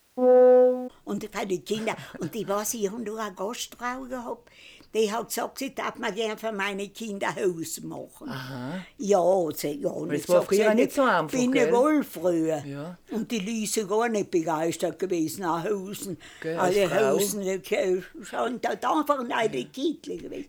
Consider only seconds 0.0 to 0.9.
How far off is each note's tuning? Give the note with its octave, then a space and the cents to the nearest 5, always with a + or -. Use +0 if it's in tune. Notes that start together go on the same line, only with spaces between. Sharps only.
B3 +30